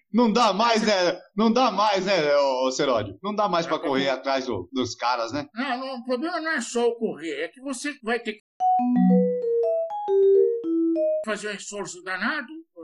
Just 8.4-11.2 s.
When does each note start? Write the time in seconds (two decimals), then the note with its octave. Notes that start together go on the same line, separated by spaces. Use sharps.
8.60 F#5
8.79 B3
8.96 F#3
9.10 B4
9.42 A#4
9.63 E5
9.90 G#5
10.08 G4
10.23 G4
10.35 A#4
10.64 E4
10.96 D#5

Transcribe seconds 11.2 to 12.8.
fazer um esforço danado